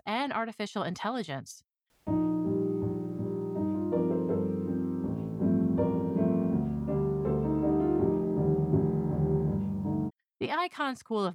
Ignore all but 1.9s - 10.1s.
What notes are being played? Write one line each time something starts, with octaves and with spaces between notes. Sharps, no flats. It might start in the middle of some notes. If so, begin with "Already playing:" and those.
A#1 D#4
A#2 G3
A#1
A#2 G3
G2 D#4
F4
F3 C4 A#4 D5
A4 C5
G2 A4 C5
F3 C4
A1
G2 F3 A3 C4
A1 A#4 D5
G2 F3 A3 C4
D2
D3 G3 D4
D2 A4 C5
D#4
D3 G3 D4 D#4
F4
F1 D#4 G4
D#2 D3 G3
F1
D#2 D3 G3
G2
D3 A3 D#4